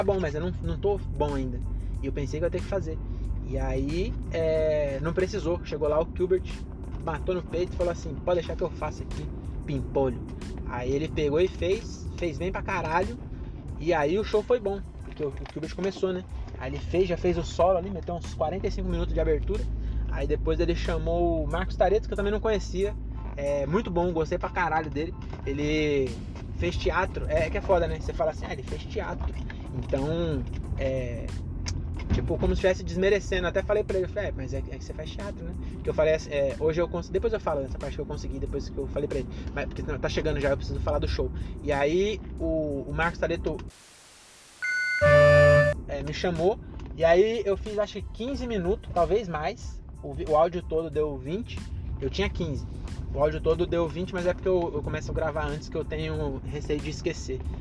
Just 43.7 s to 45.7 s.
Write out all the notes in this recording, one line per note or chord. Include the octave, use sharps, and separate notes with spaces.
F#6 C7
F2 D3 D5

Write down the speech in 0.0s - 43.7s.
bom, mas eu não, não tô bom ainda. E eu pensei que eu ia ter que fazer. E aí é, não precisou. Chegou lá o Gilbert, matou no peito e falou assim: pode deixar que eu faça aqui, pimpolho. Aí ele pegou e fez, fez bem pra caralho. E aí o show foi bom, porque o, Gilbert começou, né? Aí ele fez, já fez o solo ali, meteu uns 45 minutos de abertura. Aí depois ele chamou o Marcos Tareto, que eu também não conhecia. É muito bom, gostei pra caralho dele. Ele fez teatro, é que é foda, né? Você fala assim, ah, ele fez teatro. Então, é. Tipo, como se estivesse desmerecendo. Até falei pra ele, falei, é, mas é, é, que você faz teatro, né? Que eu falei é, hoje eu consegui. Depois eu falo dessa parte que eu consegui, depois que eu falei pra ele. Mas porque tá chegando já, eu preciso falar do show. E aí o, o Marcos Tareto